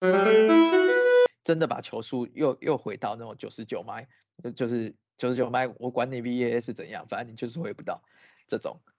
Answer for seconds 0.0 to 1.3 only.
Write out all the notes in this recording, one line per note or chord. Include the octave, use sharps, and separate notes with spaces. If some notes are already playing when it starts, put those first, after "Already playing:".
F#3
G3
A3
E4
F#4
B4
B4